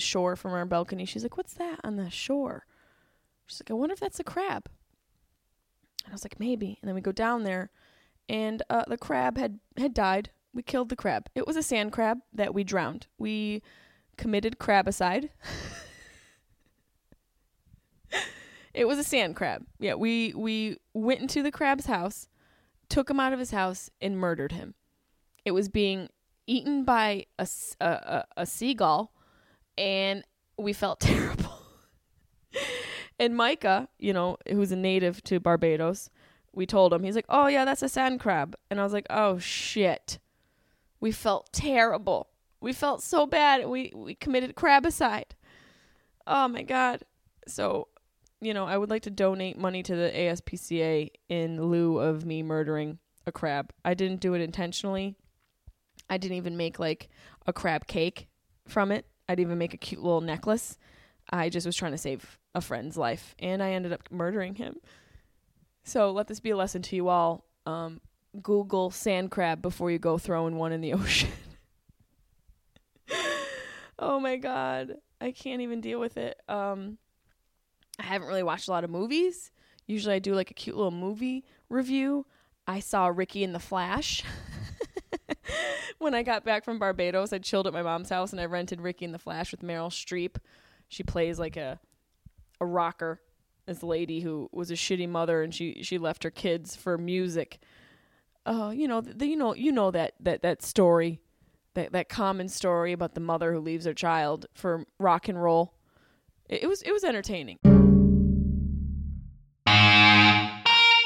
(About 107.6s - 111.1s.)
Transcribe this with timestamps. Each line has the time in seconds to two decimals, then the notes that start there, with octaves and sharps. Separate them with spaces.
107.65 D1 C#2 C#3 G3
109.67 G#2
110.66 A#4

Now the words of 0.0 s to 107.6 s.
shore from our balcony. She's like, "What's that on the shore?" She's like, "I wonder if that's a crab." And I was like, "Maybe." And then we go down there, and uh, the crab had had died. We killed the crab. It was a sand crab that we drowned. We committed crabicide. it was a sand crab. Yeah, we we went into the crab's house, took him out of his house, and murdered him. It was being eaten by a a seagull, and we felt terrible. and Micah, you know, who's a native to Barbados, we told him, he's like, oh, yeah, that's a sand crab. And I was like, oh, shit. We felt terrible. We felt so bad. We, we committed crabicide. Oh, my God. So, you know, I would like to donate money to the ASPCA in lieu of me murdering a crab. I didn't do it intentionally. I didn't even make like a crab cake from it. I didn't even make a cute little necklace. I just was trying to save a friend's life and I ended up murdering him. So let this be a lesson to you all. Um, Google sand crab before you go throwing one in the ocean. Oh my god. I can't even deal with it. Um, I haven't really watched a lot of movies. Usually I do like a cute little movie review. I saw Ricki and the Flash. when I got back from Barbados, I chilled at my mom's house and I rented Ricki and the Flash with Meryl Streep. She plays like a a rocker, this lady who was a shitty mother and she she left her kids for music. Uh, you know, the, you know, you know that that that story, that that common story about the mother who leaves her child for rock and roll. It, it was it was entertaining.